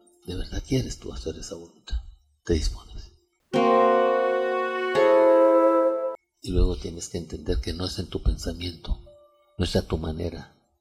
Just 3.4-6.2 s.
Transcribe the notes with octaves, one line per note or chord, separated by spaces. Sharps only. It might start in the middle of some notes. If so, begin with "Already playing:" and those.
A#3 C4 F#4
E4 G#4 A4 C5 C#5